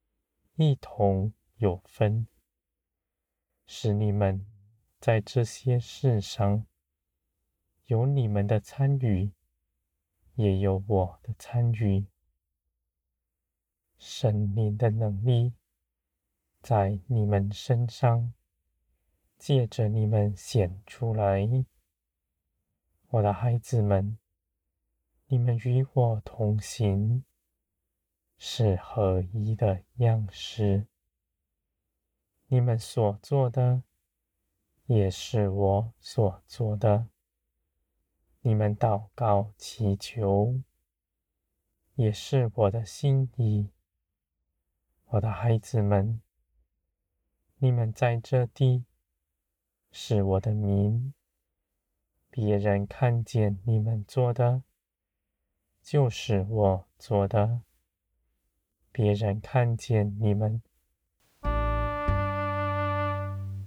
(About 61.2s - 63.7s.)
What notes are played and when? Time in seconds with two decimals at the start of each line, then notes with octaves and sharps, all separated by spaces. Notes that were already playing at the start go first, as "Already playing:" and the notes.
61.45 A1 D4
62.08 G2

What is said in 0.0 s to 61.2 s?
一同有分，使你们在这些事上有你们的参与，也有我的参与。神灵的能力在你们身上，借着你们显出来。我的孩子们，你们与我同行，是合一的样式。你们所做的，也是我所做的。你们祷告祈求，也是我的心意。我的孩子们，你们在这地，是我的名。别人看见你们做的，就是我做的。别人看见你们。